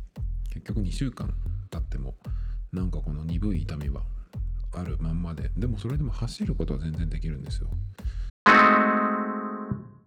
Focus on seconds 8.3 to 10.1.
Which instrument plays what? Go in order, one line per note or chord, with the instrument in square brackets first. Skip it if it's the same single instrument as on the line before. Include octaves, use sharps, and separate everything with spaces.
[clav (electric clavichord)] G#3 A3 C4 D#4 F#4